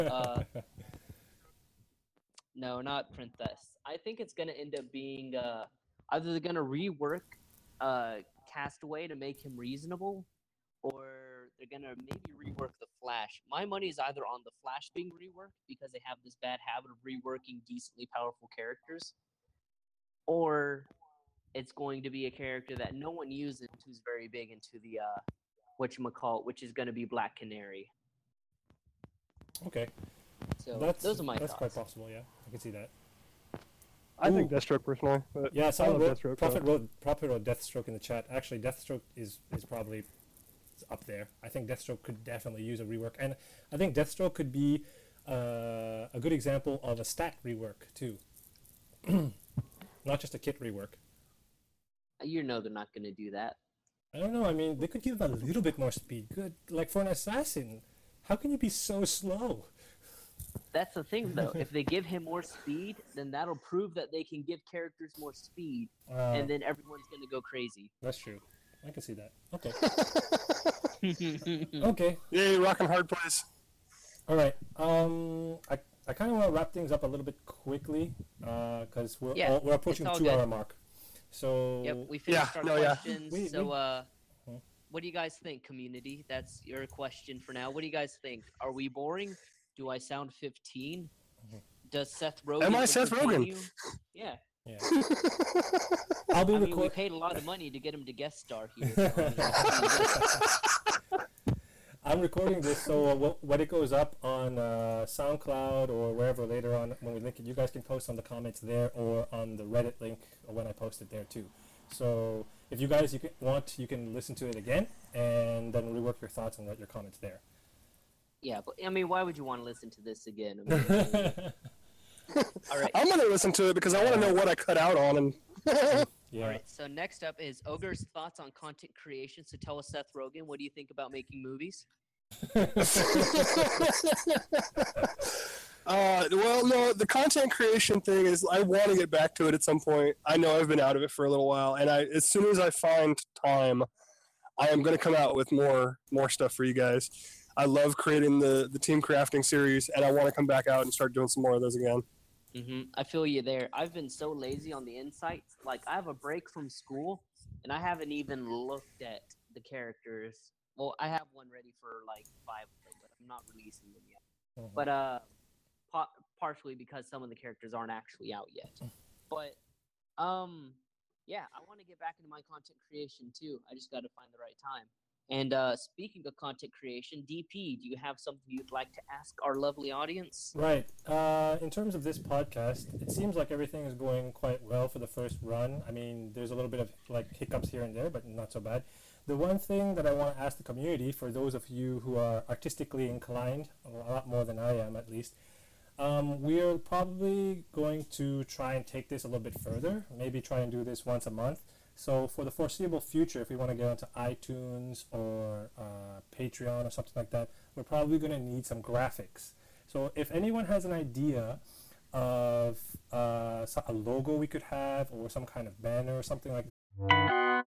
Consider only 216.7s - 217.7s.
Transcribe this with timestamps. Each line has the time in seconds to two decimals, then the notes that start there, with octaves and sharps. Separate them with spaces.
216.94 G2
217.11 D#3 F#5 B5
217.28 B3 F#4 D#5 F#5 G5 C6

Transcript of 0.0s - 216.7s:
Uh, no, not Princess. I think it's gonna end up being uh, either they're gonna rework uh, Castaway to make him reasonable, or they're gonna maybe rework the Flash. My money is either on the Flash being reworked because they have this bad habit of reworking decently powerful characters, or it's going to be a character that no one uses who's very big into the uh, what you call which is going to be Black Canary. okay. So that's those are my that's thoughts. quite possible. Yeah, I can see that. I think Deathstroke personally. But Yeah, I someone love wrote, Deathstroke. Prophet wrote, Prophet wrote Deathstroke in the chat. Actually, Deathstroke is, is probably up there. I think Deathstroke could definitely use a rework. And I think Deathstroke could be uh, a good example of a stat rework, too. Not just a kit rework. You know they're not going to do that. I don't know. I mean, they could give him a little bit more speed. Good. Like for an assassin, how can you be so slow? That's the thing, though. if they give him more speed, then that'll prove that they can give characters more speed, Uh, and then everyone's going to go crazy. that's true. I can see that. Okay. okay. Yay, rocking hard place. All right. Um, I, I kind of want to wrap things up a little bit quickly uh, because we're Yeah, all, we're approaching the all two hour mark. So Yep, we finished Yeah, our no, yeah. questions. We- so, we- uh, what do you guys think, community? That's your question for now. What do you guys think? Are we boring? Do I sound 15? Does Seth Rogen? Am I Seth Rogen? you? Yeah. yeah, I'll be I mean, we paid a lot of money to get him to guest star here. so, I mean, I'm recording this, so uh, when it goes up on uh, SoundCloud or wherever later on when we link it, you guys can post on the comments there or on the Reddit link when I post it there too. So if you guys you can, want, you can listen to it again and then rework your thoughts and write your comments there. yeah, but I mean, why would you want to listen to this again? I mean, all right. I'm gonna listen to it because I want to know what I cut out on. And Yeah. All right. So next up is Ogre's thoughts on content creation. So tell us, Seth Rogen, what do you think about making movies? uh, well, no, the content creation thing is I want to get back to it at some point. I know I've been out of it for a little while, and I as soon as I find time, I am going to come out with more more stuff for you guys. I love creating the the team crafting series, and I want to come back out and start doing some more of those again. Hmm I feel you there. I've been so lazy on the insights. Like I have a break from school, and I haven't even looked at the characters. Well, I have one ready for like five of them, but I'm not releasing them yet. Mhm. But uh, pa- partially because some of the characters aren't actually out yet. But um, yeah, I want to get back into my content creation too. I just got to find the right time. And uh, speaking of content creation, DP, do you have something you'd like to ask our lovely audience? Right. Uh, in terms of this podcast, it seems like everything is going quite well for the first run. I mean, there's a little bit of like hiccups here and there, but not so bad. The one thing that I want to ask the community, for those of you who are artistically inclined, a lot more than I am at least, um, we are probably going to try and take this a little bit further. Maybe try and do this once a month. So for the foreseeable future, if we want to get onto iTunes or uh, Patreon or something like that, we're probably going to need some graphics. So if anyone has an idea of uh, a logo we could have or some kind of banner or something like